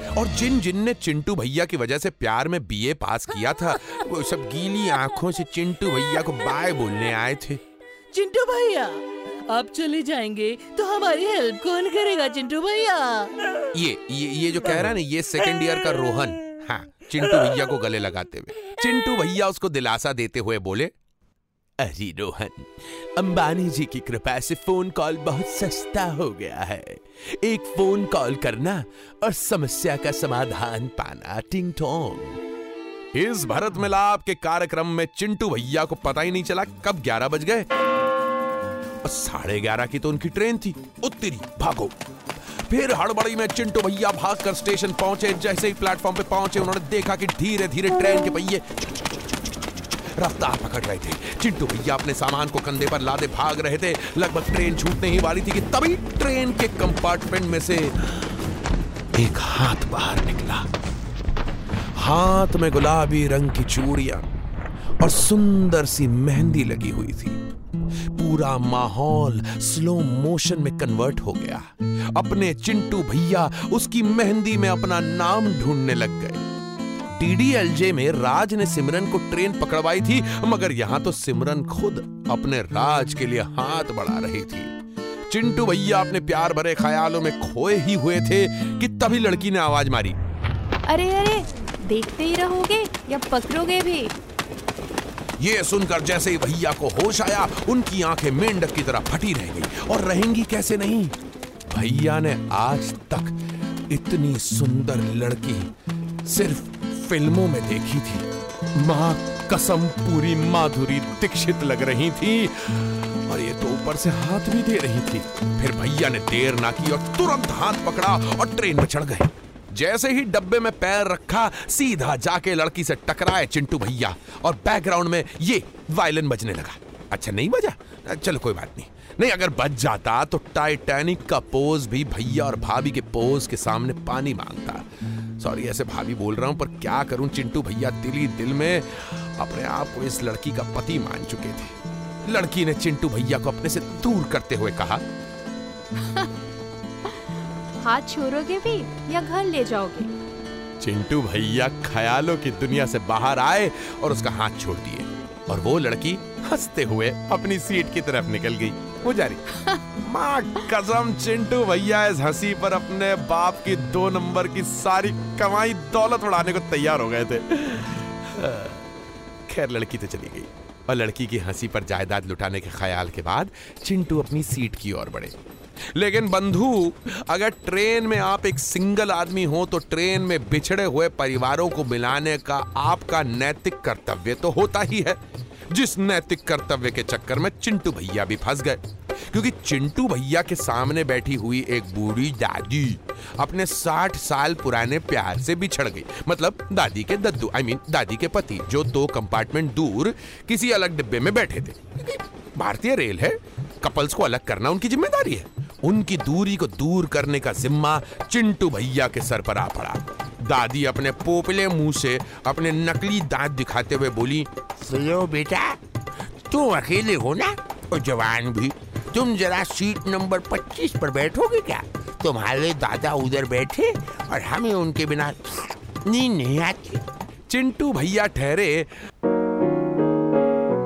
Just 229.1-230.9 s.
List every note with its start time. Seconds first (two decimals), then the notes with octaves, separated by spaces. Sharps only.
229.23 F#3 A#3 D#4 A#4 C#5
229.59 D#3 F#3 C#4 F4
229.96 D#3 A#3 D#4 G#4 C#5
230.33 A#3 C#4 G#4 C#5
230.69 B2 F#3 B3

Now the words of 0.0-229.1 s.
और जिन जिन ने चिंटू भैया की वजह से प्यार में बीए पास किया था वो सब गीली आँखों से चिंटू भैया को बाय बोलने आए थे। चिंटू भैया आप चले जाएँगे तो हमारी हेल्प कौन करेगा चिंटू भैया? ये ये ये जो कह रहा है ना ये सेकंड ईयर का रोहन। हाँ चिंटू भैया को गले लगाते हुए। चिंटू भैया उसको दिलासा देते हुए बोले अरे रोहन, अंबानी जी की कृपा से फ़ोन कॉल बहुत सस्ता हो गया है। एक फ़ोन कॉल करना और समस्या का समाधान पाना, टिंग टोंग। इस भरत मिलाप के कार्यक्रम में चिंटू भैया को पता ही नहीं चला कब ग्यारह बज गए। और साढ़े ग्यारह की तो उनकी ट्रेन थी, उत्तरी, भागो। फिर हड़बड़ी में चिंटू भैया भागकर स्टेशन पहुँचे, जैसे ही प्लेटफॉर्म पे पहुँचे, उन्होंने देखा कि धीरे धीरे ट्रेन के पहिए रफ्तार पकड़ रहे थे। चिंटू भैया अपने सामान को कंधे पर लादे भाग रहे थे। लगभग ट्रेन छूटने ही वाली थी कि तभी ट्रेन के कंपार्टमेंट में से एक हाथ बाहर निकला। हाथ में गुलाबी रंग की चूड़ियाँ और सुंदर सी मेहंदी लगी हुई थी। पूरा माहौल स्लो मोशन में कन्वर्ट हो गया। अपने चिंटू भैया उसकी मेहंदी में अपना नाम ढूँढने लग गए। डीडीएलजे में राज ने सिमरन को ट्रेन पकड़वाई थी मगर यहाँ तो सिमरन खुद अपने राज के लिए हाथ बढ़ा रही थी। चिंटू भैया अपने प्यार भरे ख्यालों में खोए ही हुए थे कि तभी लड़की ने आवाज़ मारी। अरे अरे देखते ही रहोगे या पकड़ोगे भी? ये सुनकर जैसे ही भैया को होश आया उनकी आँखें मेंढक की तरह फटी रह गई। और रहेंगी कैसे नहीं? भैया ने आज तक इतनी सुंदर लड़की सिर्फ़ फ़िल्मों में देखी थी। माँ कसम पूरी माधुरी दीक्षित लग रही थी और ये तो ऊपर से हाथ भी दे रही थी। फिर भैया ने देर ना की और तुरंत हाथ पकड़ा और ट्रेन में चढ़ गए। जैसे ही डब्बे में पैर रखा, सीधा जाके लड़की से टकराए चिंटू भैया और बैकग्राउंड में ये वायलिन बजने लगा। अच्छा नहीं बजा? चलो, कोई बात नहीं। नहीं, अगर बच जाता तो टाइटैनिक का पोज भी भैया और भाभी के पोज के सामने पानी माँगता। सॉरी ऐसे भाभी बोल रहा हूँ पर क्या करूँ? चिंटू भैया दिली दिल में अपने आप को इस लड़की का पति मान चुके थे। लड़की ने चिंटू भैया को अपने से दूर करते हुए कहा हाथ छोड़ोगे भी या घर ले जाओगे? चिंटू भैया ख्यालों की दुनिया से बाहर आए और उसका हाथ छोड़ दिए। और वो लड़की हँसते हुए अपनी सीट की तरफ़ निकल गई। पुजारी। माँ कसम चिंटू भैया इस हँसी पर अपने बाप की दो नंबर की सारी कमाई दौलत उड़ाने को तैयार हो गए थे। खैर, लड़की तो चली गई। और लड़की की हँसी पर जायदाद लुटाने के ख्याल के बाद चिंटू अपनी सीट की ओर बढ़े। लेकिन बंधु, अगर ट्रेन में आप एक सिंगल आदमी हो तो ट्रेन में बिछड़े हुए परिवारों को मिलाने का आपका नैतिक कर्तव्य तो होता ही है। जिस नैतिक कर्तव्य के चक्कर में चिंटू भैया भी फंस गए। क्योंकि चिंटू भैया के सामने बैठी हुई एक बूढ़ी दादी अपने साठ साल पुराने प्यार से बिछड़ गई। मतलब दादी के दद्दू आई I मीन mean, दादी के पति जो दो कंपार्टमेंट दूर किसी अलग डिब्बे में बैठे थे। भारतीय रेल है कपल्स को अलग करना उनकी ज़िम्मेदारी है। उनकी दूरी को दूर करने का जिम्मा चिंटू भैया के सर पर आ पड़ा। दादी अपने पोपले मुँह से अपने नकली दांत दिखाते हुए बोली, सुनो बेटा तुम अकेले हो ना? और जवान भी। तुम जरा सीट नंबर 25 पर बैठोगे क्या? तुम्हारे दादा उधर बैठे और हमें उनके बिना नींद नहीं आती। चिंटू भैया ठहरे